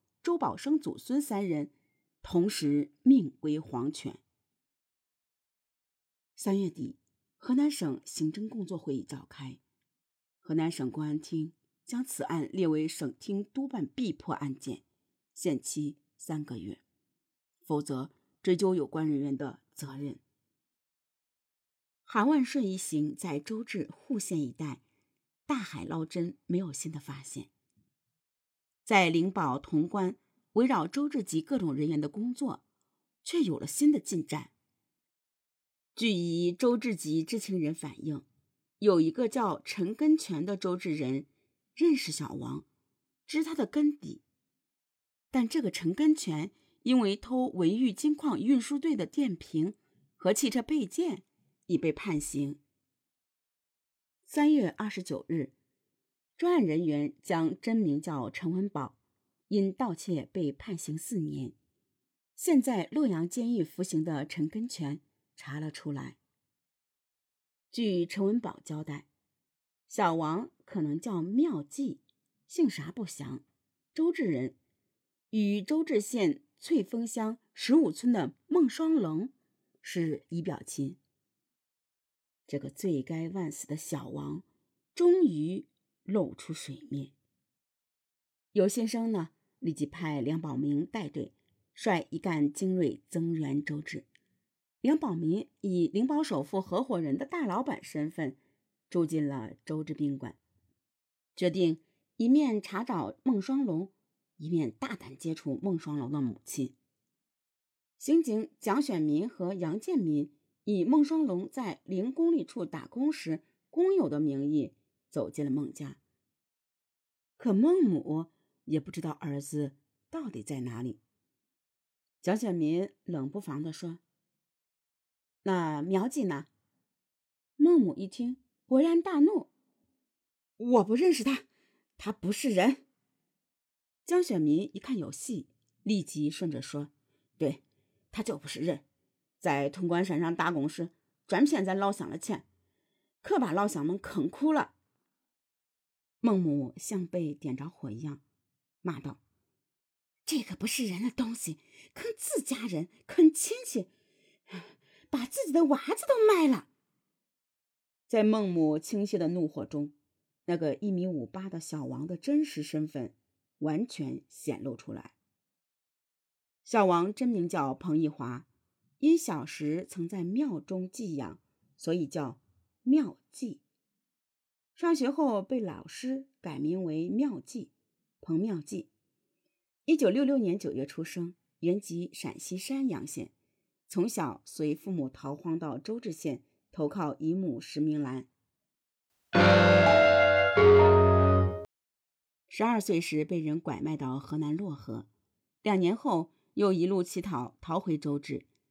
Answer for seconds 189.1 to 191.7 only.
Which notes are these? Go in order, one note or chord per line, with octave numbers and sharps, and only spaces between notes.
G2 F3 B4 D5 F5
E5 G#5
F#2 G#4
D#5 A#5